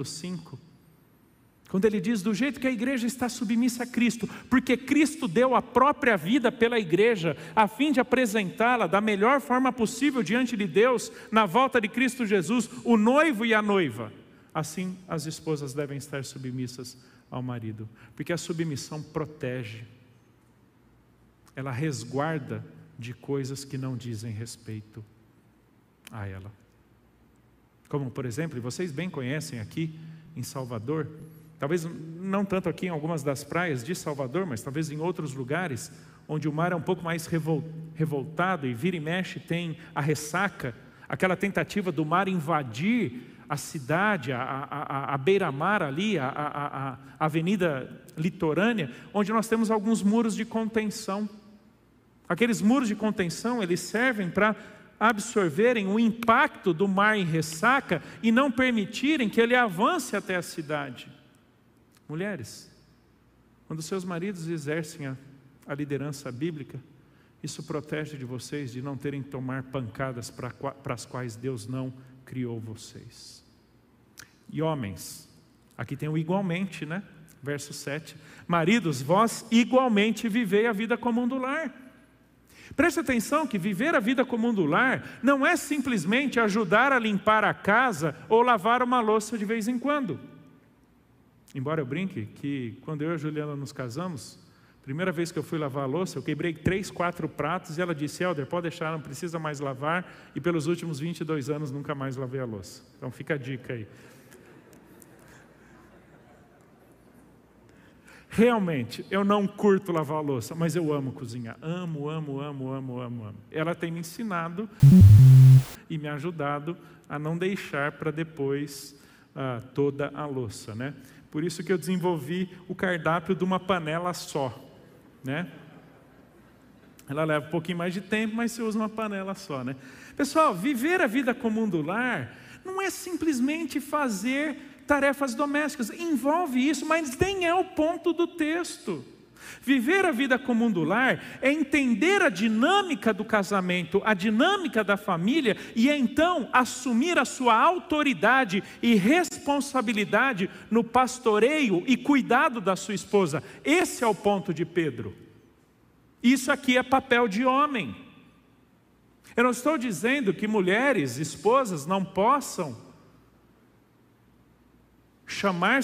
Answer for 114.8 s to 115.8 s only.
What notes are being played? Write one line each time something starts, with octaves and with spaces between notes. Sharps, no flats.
C#3
F#3
G2
G#2
C3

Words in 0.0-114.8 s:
5 quando ele diz do jeito que a igreja está submissa a Cristo, porque Cristo deu a própria vida pela igreja, a fim de apresentá-la da melhor forma possível diante de Deus, na volta de Cristo Jesus, o noivo e a noiva. Assim, as esposas devem estar submissas ao marido, porque a submissão protege, ela resguarda de coisas que não dizem respeito a ela. Como, por exemplo, vocês bem conhecem aqui em Salvador, Talvez não tanto aqui em algumas das praias de Salvador, mas talvez em outros lugares, onde o mar é um pouco mais revoltado e vira e mexe tem a ressaca, aquela tentativa do mar invadir a cidade, a, a, a beira-mar ali, a, a, a avenida litorânea, onde nós temos alguns muros de contenção. Aqueles muros de contenção, eles servem para absorverem o impacto do mar em ressaca e não permitirem que ele avance até a cidade. Mulheres, quando seus maridos exercem a, a liderança bíblica, isso protege de vocês de não terem que tomar pancadas para, para as quais Deus não criou vocês. E homens, aqui tem o igualmente, né? Verso 7. Maridos, vós igualmente vivei a vida comum do lar. Preste atenção que viver a vida comum do lar não é simplesmente ajudar a limpar a casa ou lavar uma louça de vez em quando. Embora eu brinque que quando eu e a Juliana nos casamos, primeira vez que eu fui lavar a louça, eu quebrei três, quatro pratos e ela disse: Helder, pode deixar, não precisa mais lavar. E pelos últimos 22 anos nunca mais lavei a louça. Então fica a dica aí. Realmente, eu não curto lavar a louça, mas eu amo cozinhar. Amo, amo, amo, amo, amo, amo. Ela tem me ensinado